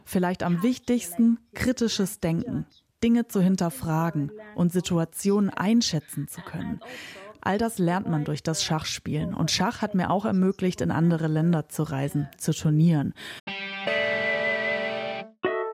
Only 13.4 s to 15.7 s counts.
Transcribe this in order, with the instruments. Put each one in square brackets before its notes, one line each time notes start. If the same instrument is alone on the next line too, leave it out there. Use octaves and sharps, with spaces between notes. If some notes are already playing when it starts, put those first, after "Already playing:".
[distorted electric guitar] G3 G4
[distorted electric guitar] G3 G#4 [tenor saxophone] A3 [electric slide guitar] D5 [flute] B6
[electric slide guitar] F#4 D#5 E5 [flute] A4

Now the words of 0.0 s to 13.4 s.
Vielleicht am wichtigsten kritisches Denken, Dinge zu hinterfragen und Situationen einschätzen zu können. All das lernt man durch das Schachspielen. Und Schach hat mir auch ermöglicht, in andere Länder zu reisen, zu turnieren.